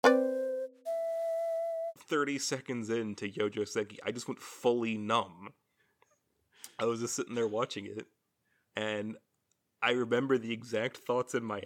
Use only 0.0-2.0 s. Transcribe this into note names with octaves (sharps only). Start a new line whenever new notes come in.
C4 B4 C5 D5
E5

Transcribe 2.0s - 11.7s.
thirty seconds into Yojo Senki, I just went fully numb. I was just sitting there watching it, and I remember the exact thoughts in my